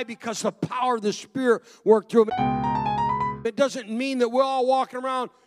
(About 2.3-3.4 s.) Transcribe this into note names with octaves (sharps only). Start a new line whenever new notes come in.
F#5
C#2 B2 G#3 G5
A#5
A5
G#5
A#5
B5
B5